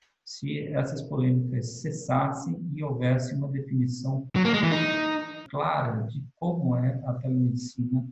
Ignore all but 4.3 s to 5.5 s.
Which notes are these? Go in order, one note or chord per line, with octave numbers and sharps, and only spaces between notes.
F#3
A#3
G#3
E3
D#4